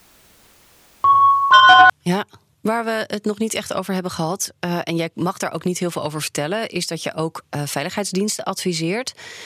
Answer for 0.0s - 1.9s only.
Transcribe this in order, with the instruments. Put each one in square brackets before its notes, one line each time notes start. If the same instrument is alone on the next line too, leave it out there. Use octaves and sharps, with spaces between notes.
[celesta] C#6
C6 F#6 G7
F#5 F#6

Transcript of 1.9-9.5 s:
Ja. Waar we het nog niet echt over hebben gehad, eh, en jij mag daar ook niet heel veel over vertellen, is dat je ook eh, veiligheidsdiensten adviseert.